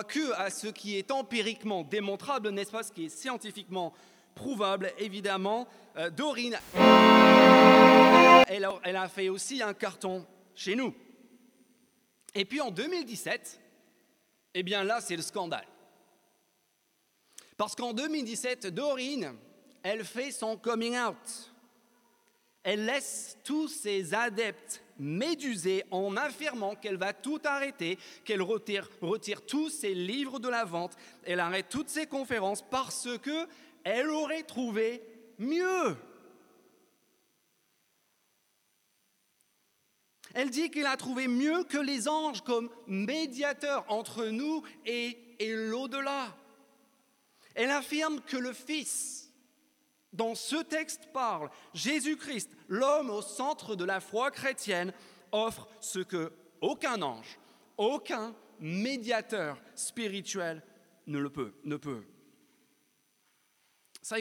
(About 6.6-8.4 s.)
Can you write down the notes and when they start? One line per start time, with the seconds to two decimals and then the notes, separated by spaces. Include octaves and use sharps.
6.74 F#3 A3 C4 D#4
8.10 C4 F4